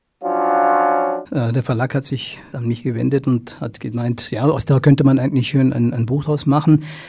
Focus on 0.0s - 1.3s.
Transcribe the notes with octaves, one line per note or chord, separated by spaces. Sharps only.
F3 F#3 C#4 D4 F4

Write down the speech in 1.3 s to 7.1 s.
Äh, der Verlag hat sich an mich gewendet und hat gemeint, ja, aus da könnte man eigentlich schön ein, ein Buch draus machen.